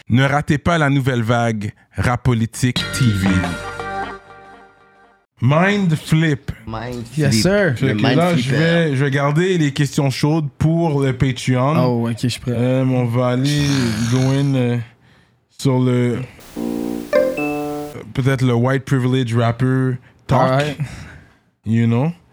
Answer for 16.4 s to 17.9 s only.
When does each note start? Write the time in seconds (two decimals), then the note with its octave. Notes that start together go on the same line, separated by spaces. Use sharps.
16.56 A#1
17.13 F1 C5 D5
17.37 D3 E7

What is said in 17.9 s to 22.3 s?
peut-être le white privilege rapper talk, Alright. you know,